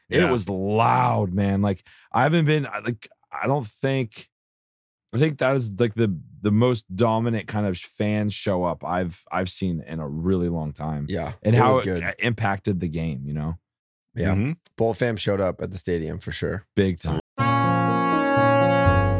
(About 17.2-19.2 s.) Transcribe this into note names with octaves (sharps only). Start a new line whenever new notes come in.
A#2 C#4
F3
A#3
D#4
A#2
F3
G1